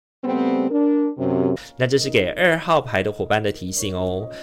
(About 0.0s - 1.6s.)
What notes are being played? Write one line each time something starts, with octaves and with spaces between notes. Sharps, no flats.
C#3 G3 A3 B3 C4
D4 A#4
F#2 C3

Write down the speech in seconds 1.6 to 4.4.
那这是给二号牌的伙伴的提醒哦。